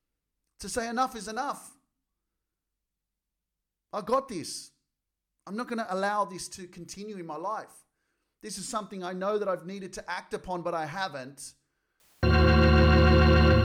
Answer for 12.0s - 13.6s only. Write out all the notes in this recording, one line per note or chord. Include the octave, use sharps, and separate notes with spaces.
D#2 A2 F#4 C5 F6